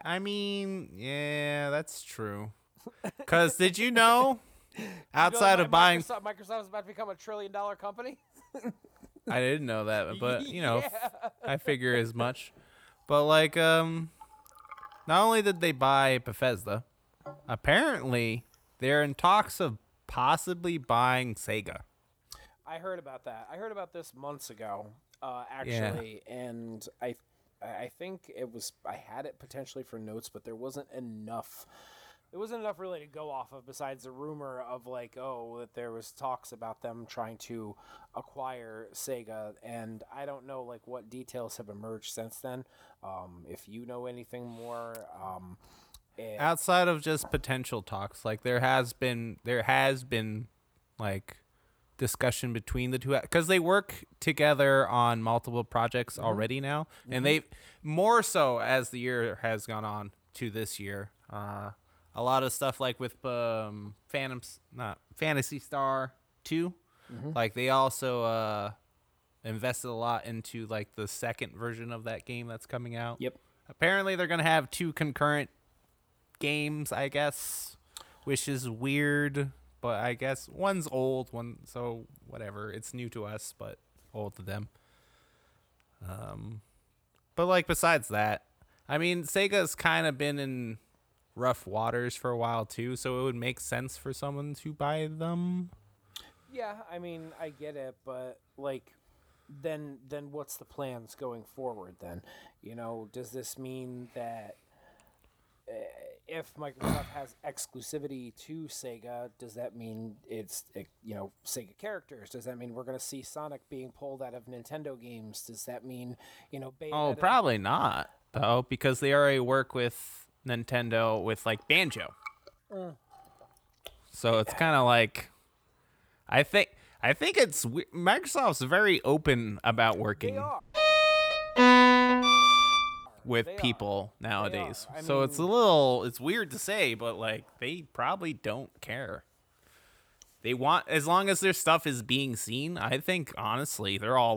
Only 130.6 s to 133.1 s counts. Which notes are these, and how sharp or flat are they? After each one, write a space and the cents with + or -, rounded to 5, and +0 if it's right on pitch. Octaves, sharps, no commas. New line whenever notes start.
D#5 -5
B3 +15
D6 +0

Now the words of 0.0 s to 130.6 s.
I mean, yeah, that's true. Cause did you know, outside You know, of buying, Microsoft, Microsoft is about to become a trillion dollar company. I didn't know that, but you know, Yeah. I figure as much. But like, um, not only did they buy Bethesda, apparently they're in talks of possibly buying Sega. I heard about that. I heard about this months ago, uh, actually, and I, I think it was I had it potentially for notes, but there wasn't enough. There wasn't enough really to go off of besides the rumor of like, oh, that there was talks about them trying to acquire Sega, and I don't know like what details have emerged since then. Um, if you know anything more, um, eh, Outside of just potential talks, like there has been, there has been, like discussion between the two because they work together on multiple projects already now. And they more so as the year has gone on to this year. Uh a lot of stuff like with um phantom not Phantasy Star 2 like they also uh invested a lot into like the second version of that game that's coming out. Yep. apparently they're gonna have two concurrent games i guess which is weird but i guess one's old one so whatever. It's new to us but old to them. Um but like besides that i mean sega's kind of been in rough waters for a while too so it would make sense for someone to buy them Yeah, I mean, I get it, but like then then what's the plans going forward then? You know, does this mean that uh, if Microsoft has exclusivity to Sega, does that mean it's uh, you know Sega characters? Does that mean we're going to see Sonic being pulled out of Nintendo games? Does that mean you know oh probably not though because they already work with nintendo with like banjo. Mm. So it's kind of like i think i think it's microsoft's very open about working